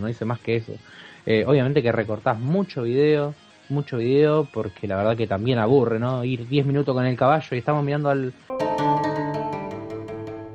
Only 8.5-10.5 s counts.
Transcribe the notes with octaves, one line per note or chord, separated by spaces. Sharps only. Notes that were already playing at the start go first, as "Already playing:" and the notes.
Already playing: C4
A3 D#4
D3 D4
D3
D#4
D3
A3
G3
A2
A2
A2
A2